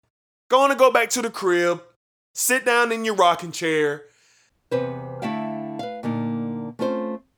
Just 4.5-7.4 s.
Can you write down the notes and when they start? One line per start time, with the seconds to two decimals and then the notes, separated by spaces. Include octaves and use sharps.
4.71 E2 C3 B4 C5
5.22 D3 A3 E4 E5 F5 G5
5.79 B4 F5
6.03 A#2 D3 A#3 D#4
6.79 A3 C4 C#4 F4 B4 C5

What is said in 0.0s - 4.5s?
Going to go back to the crib, sit down in your rocking chair,